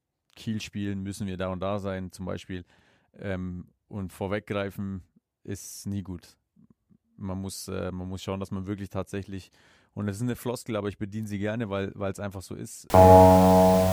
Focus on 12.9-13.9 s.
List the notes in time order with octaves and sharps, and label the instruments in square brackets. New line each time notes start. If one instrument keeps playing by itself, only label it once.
[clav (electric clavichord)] F#2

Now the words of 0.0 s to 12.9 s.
Kiel spielen, müssen wir da und da sein, zum Beispiel. Ähm, und vorweggreifen ist nie gut. Man muss, äh, man muss schauen, dass man wirklich tatsächlich, und das ist eine Floskel, aber ich bediene sie gerne, weil es einfach so ist,